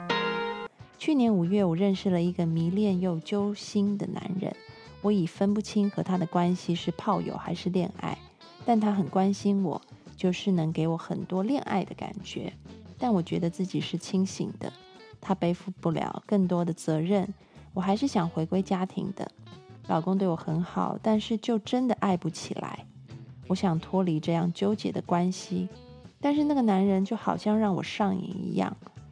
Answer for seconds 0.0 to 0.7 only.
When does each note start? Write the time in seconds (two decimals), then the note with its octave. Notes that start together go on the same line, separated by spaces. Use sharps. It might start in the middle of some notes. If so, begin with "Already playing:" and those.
Already playing: F3
0.09 G#3 A#4